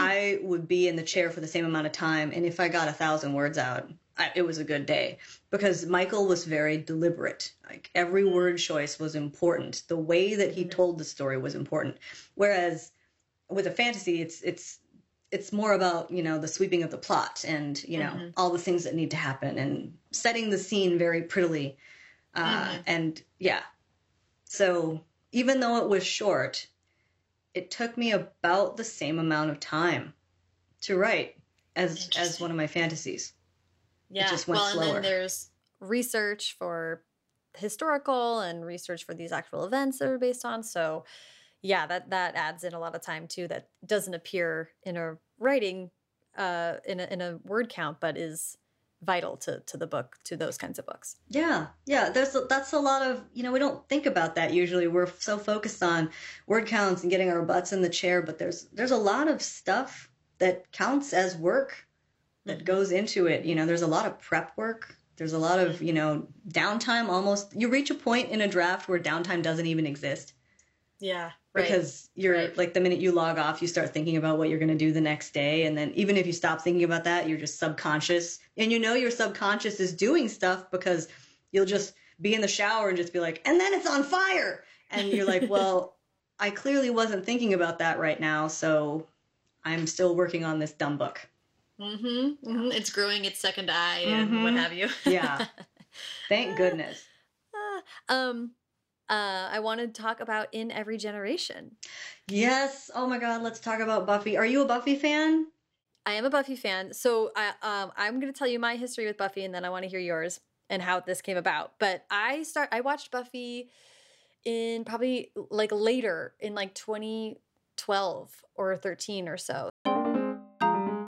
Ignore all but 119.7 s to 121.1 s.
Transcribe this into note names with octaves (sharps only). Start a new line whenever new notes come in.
G#3 C4 D5 G5 C6
A#3 D4
A#3 D4
G#3 C4
F3 G#3 F5 A#5 D#6 G6
G3
G#3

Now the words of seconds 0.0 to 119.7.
I would be in the chair for the same amount of time, and if I got a thousand words out, I, it was a good day because Michael was very deliberate. Like every hmm. word choice was important. The way that he hmm. told the story was important. Whereas with a fantasy, it's it's it's more about you know the sweeping of the plot and you know mm-hmm. all the things that need to happen and setting the scene very prettily uh, mm-hmm. and yeah so even though it was short it took me about the same amount of time to write as as one of my fantasies yeah it just went well slower. and then there's research for historical and research for these actual events that are based on so yeah, that that adds in a lot of time too. That doesn't appear in a writing uh, in a, in a word count, but is vital to to the book to those kinds of books. Yeah, yeah. There's a, that's a lot of you know we don't think about that usually. We're so focused on word counts and getting our butts in the chair, but there's there's a lot of stuff that counts as work that mm -hmm. goes into it. You know, there's a lot of prep work. There's a lot of you know downtime. Almost you reach a point in a draft where downtime doesn't even exist. Yeah. Right. Because you're right. like the minute you log off, you start thinking about what you're going to do the next day. And then even if you stop thinking about that, you're just subconscious. And you know your subconscious is doing stuff because you'll just be in the shower and just be like, and then it's on fire. And you're like, well, I clearly wasn't thinking about that right now. So I'm still working on this dumb book. Mm-hmm, mm-hmm. It's growing its second eye and mm-hmm. what have you. yeah. Thank goodness. Uh, um, uh, I want to talk about In Every Generation. Yes. Oh my God. Let's talk about Buffy. Are you a Buffy fan? I am a Buffy fan. So I, um, I'm going to tell you my history with Buffy, and then I want to hear yours and how this came about. But I start. I watched Buffy in probably like later in like 2012 or 13 or so.